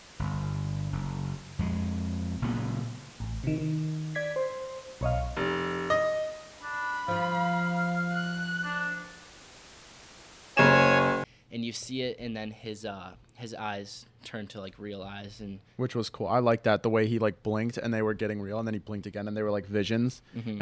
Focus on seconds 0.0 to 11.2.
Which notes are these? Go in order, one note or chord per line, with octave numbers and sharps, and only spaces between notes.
G1
F#1
F2 G#3
F#1 A#2 C#3 B3
A1
C3 D#3
D#3
D5 G#6 B6
C5
B1 C#5 D#5 F5
F1
D#5
D4 B5
F3 F4 F5
F#6
D4
F#1 C#5 G#5 E7